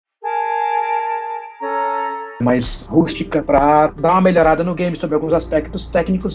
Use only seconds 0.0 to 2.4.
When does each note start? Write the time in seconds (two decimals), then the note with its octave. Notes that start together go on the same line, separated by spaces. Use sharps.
0.21 G#4 A#4 A5
1.59 C#4 A4 A#5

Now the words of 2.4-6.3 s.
mais rústica, para dar uma melhorada no game sobre alguns aspectos técnicos.